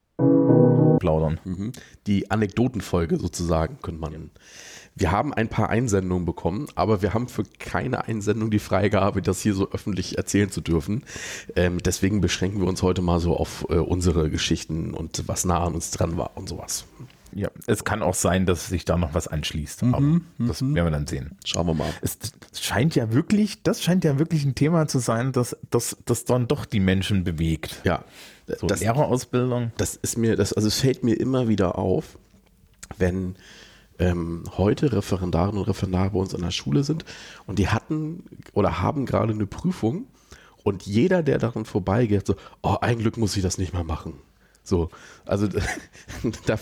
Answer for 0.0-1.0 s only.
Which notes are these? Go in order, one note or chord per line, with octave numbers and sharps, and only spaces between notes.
C#3 E3
B2 D#3
B2 D#3